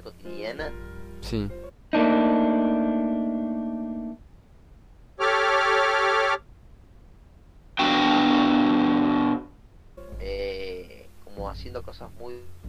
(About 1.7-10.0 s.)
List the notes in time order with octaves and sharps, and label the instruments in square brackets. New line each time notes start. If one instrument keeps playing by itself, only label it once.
[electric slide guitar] A3 A#3 D4 D#4
[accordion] G4 A4 C#5 D6 F6
[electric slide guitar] B2 D4 F#4 G5